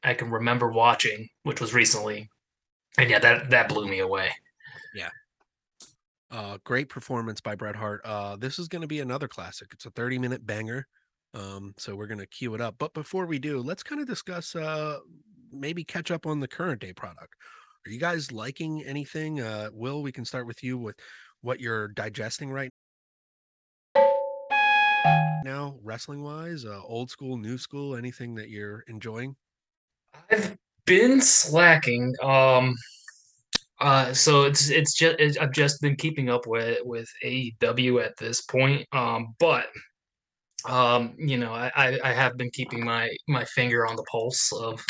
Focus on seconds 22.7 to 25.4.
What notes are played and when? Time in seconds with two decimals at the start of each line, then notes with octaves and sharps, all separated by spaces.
23.95 C5 C#5 A5
24.51 G#5
25.04 D#3 F5 G5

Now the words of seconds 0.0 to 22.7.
I can remember watching, which was recently. And yeah, that that blew me away. Yeah. Uh, great performance by Bret Hart. Uh, this is going to be another classic. It's a 30 minute banger. Um, so we're going to queue it up. But before we do, let's kind of discuss uh, maybe catch up on the current day product. Are you guys liking anything? Uh, Will, we can start with you with what you're digesting right